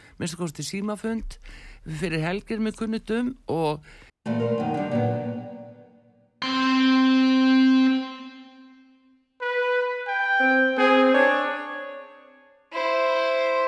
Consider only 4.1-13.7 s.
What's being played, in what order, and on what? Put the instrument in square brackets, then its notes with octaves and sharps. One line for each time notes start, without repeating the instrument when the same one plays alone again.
[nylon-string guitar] A#2 E3 A3
A#4 C5
F#2 D#3
D3 G3
A#2 F#3 B3
[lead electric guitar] C4 C6
[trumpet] B4
G5
[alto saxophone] C4
[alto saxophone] C4 [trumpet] G#4
[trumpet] D4 [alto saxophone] C#5
[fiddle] E4 C5